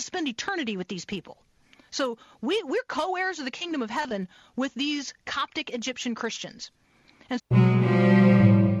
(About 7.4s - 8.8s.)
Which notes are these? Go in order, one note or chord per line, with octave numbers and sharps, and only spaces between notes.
B2 F#3 G#3
F3 G3
A2